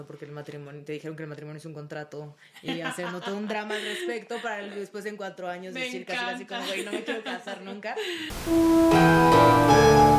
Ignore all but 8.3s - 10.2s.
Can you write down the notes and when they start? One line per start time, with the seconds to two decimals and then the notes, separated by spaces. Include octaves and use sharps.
8.48 E4
8.91 E2 B3 G#4 F#5 G5
9.32 A#2 D4 G4
9.68 D2 D3 A4 G#5